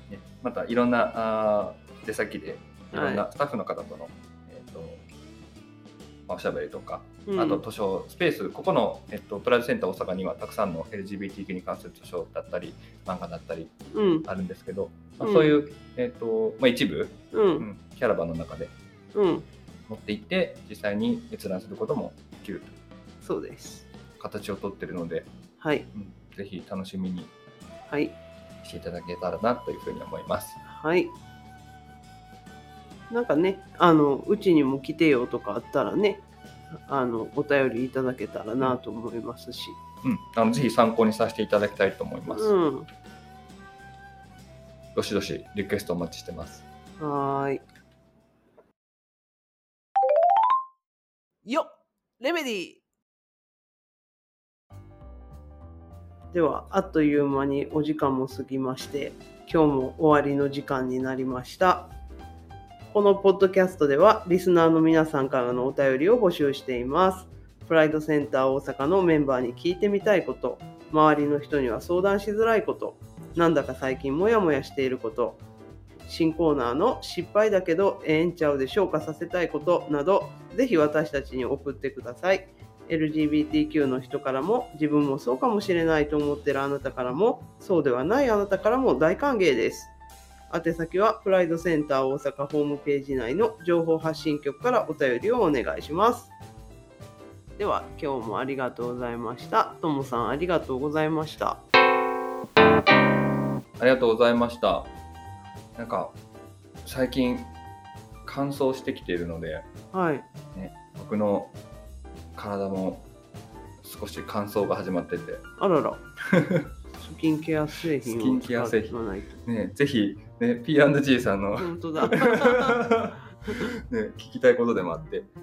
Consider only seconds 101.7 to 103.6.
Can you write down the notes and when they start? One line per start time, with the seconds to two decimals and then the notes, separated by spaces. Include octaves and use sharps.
101.74 C4 F#4 A4 B4 C5
102.57 F2 A2 D3 A3
102.87 C#2 C4 D#4 G4 D5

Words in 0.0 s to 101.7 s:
またいろんなあー出先でい。ろんはなスタッフの方との、えっとまあおしゃべりとかうん。あと図書スペース、ここの、えっと、プライドセンター大阪にはたくさんの LGBTQ に関する図書だったり、漫画だったりうん、あるんですけど、まあ、うんそういう、えっとまあ、一部、う、うんん、キャラバンの中でうん、持って行って、実際に閲覧することもできると。そうです。形をとっているので、はい、うん、ぜひ楽しみにはい、していただけたらなというふうに思います。はい。なんかね、あの、うちにも来てよとかあったらね、あの、お便りいただけたらなと思いますし。うん、あのぜひ参考にさせていただきたいと思います。うん、どしどしリクエストお待ちしてます。はーい。よっレメディではあっという間にお時間も過ぎまして今日も終わりの時間になりました。このポッドキャストではリスナーの皆さんからのお便りを募集しています。プライドセンター大阪のメンバーに聞いてみたいこと周りの人には相談しづらいことなんだか最近モヤモヤしていること新コーナーの失敗だけどええんちゃうで消化させたいことなどぜひ私たちに送ってください。LGBTQ の人からも自分もそうかもしれないと思ってるあなたからもそうではないあなたからも大歓迎です。宛先はプライドセンター大阪ホームページ内の情報発信局からお便りをお願いします。では今日もありがとうございました。ともさんありがとうございました。